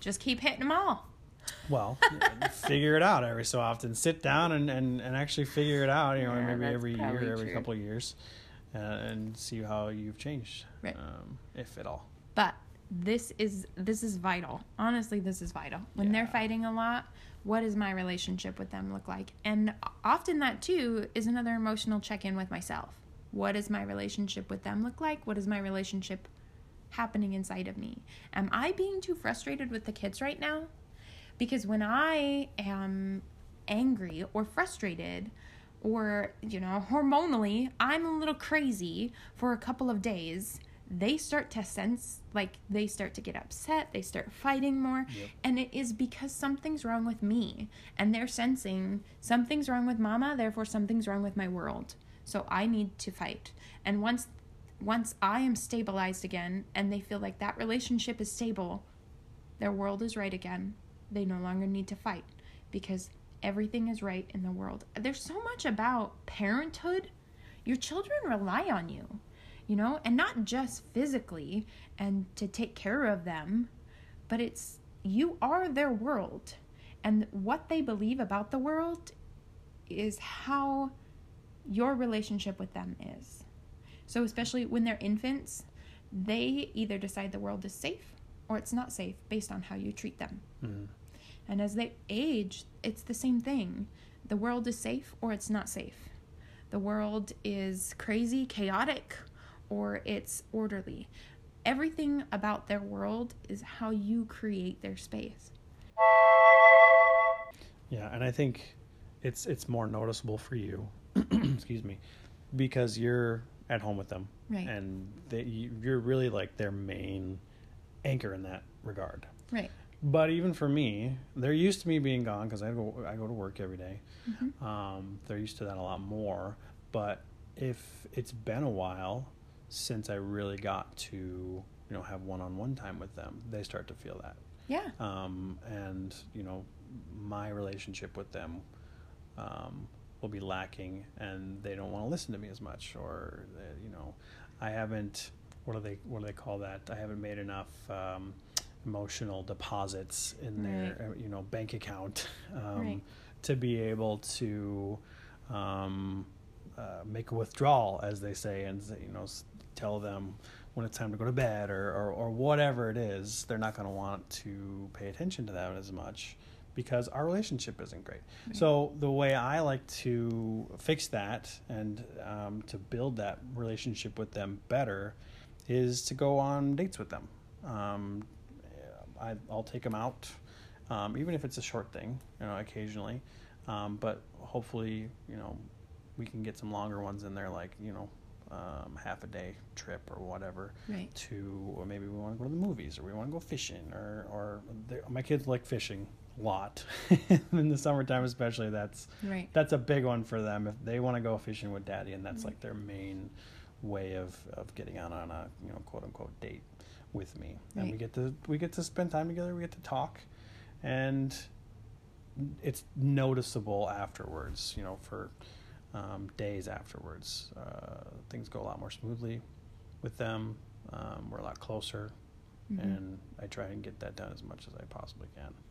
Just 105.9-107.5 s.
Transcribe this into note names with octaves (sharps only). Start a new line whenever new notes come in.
C5 E5 A5 C#6